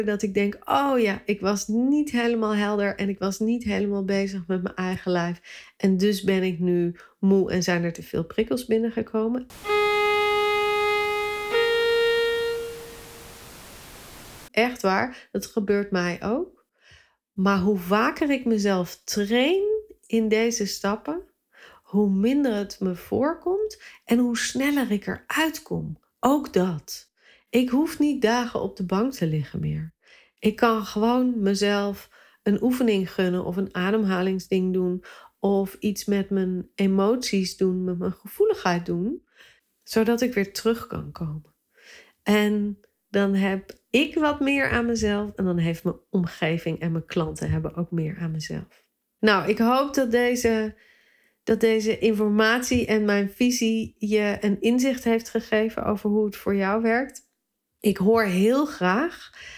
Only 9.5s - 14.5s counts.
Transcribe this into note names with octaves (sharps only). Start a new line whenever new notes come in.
G#4
A#4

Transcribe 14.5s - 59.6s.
Echt waar, dat gebeurt mij ook. Maar hoe vaker ik mezelf train in deze stappen, hoe minder het me voorkomt en hoe sneller ik eruit kom. Ook dat. Ik hoef niet dagen op de bank te liggen meer. Ik kan gewoon mezelf een oefening gunnen of een ademhalingsding doen of iets met mijn emoties doen, met mijn gevoeligheid doen, zodat ik weer terug kan komen. En dan heb ik wat meer aan mezelf en dan heeft mijn omgeving en mijn klanten hebben ook meer aan mezelf. Nou, ik hoop dat deze dat deze informatie en mijn visie je een inzicht heeft gegeven over hoe het voor jou werkt. Ik hoor heel graag